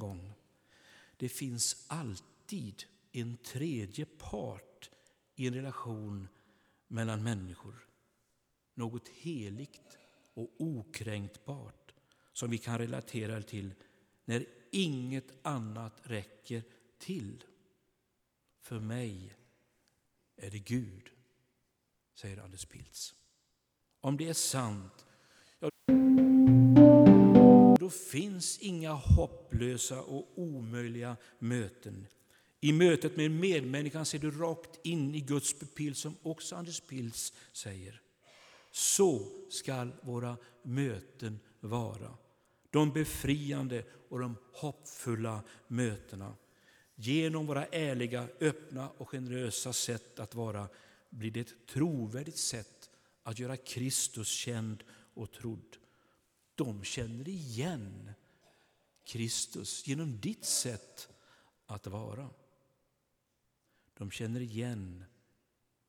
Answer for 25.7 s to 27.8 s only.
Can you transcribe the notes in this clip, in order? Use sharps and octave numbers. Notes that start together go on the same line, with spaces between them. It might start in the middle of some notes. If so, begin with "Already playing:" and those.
C4
C4
B2
D4
G3
B3